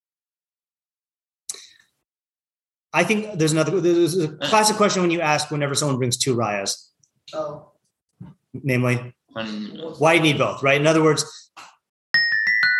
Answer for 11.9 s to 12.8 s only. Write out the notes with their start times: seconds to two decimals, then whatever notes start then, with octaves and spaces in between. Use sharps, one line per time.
12.14 A#6
12.32 A6
12.47 B6
12.63 F#6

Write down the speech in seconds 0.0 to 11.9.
I think there's another there's a classic question when you ask whenever someone brings two rayas. Oh. Namely, why you need both, right? In other words,